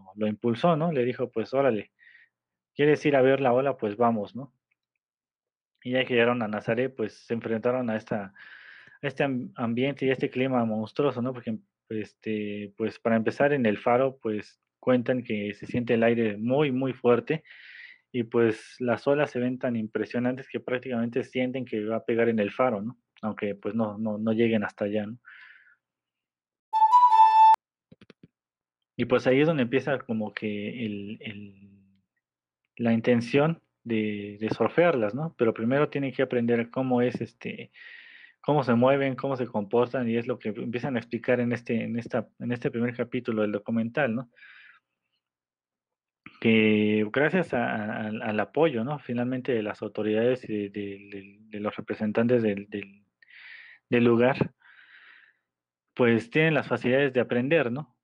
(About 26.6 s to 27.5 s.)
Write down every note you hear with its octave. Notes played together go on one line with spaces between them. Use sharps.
A5
B5
A5